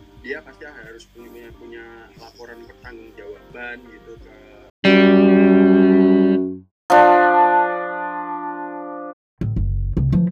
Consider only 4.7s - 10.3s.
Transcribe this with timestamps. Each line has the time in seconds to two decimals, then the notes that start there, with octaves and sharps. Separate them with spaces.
4.85 F#2 G3
6.90 F3 D4
9.41 A1
9.56 F#1
9.97 C2
10.12 E3 F3